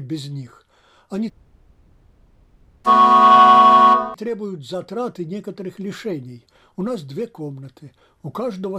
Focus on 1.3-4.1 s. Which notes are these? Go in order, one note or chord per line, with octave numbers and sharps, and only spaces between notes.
A3 B3 F#4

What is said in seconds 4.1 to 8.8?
требуют затрат и некоторых лишений. У нас две комнаты, у каждого